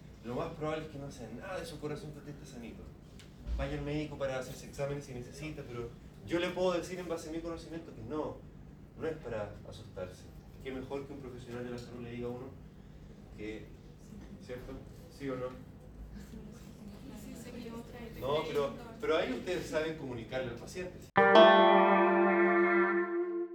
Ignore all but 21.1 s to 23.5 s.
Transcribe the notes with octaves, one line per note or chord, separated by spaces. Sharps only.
G3 A#4
A3 F4